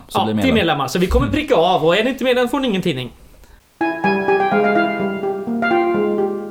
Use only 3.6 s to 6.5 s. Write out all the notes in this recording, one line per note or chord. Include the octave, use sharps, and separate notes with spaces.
E4 G#5
G3 G#5
G4 G#5
G5
G#3 F5
F5
E4 F5
G3
G4
A#3
F5
F4 G5
G#3
G4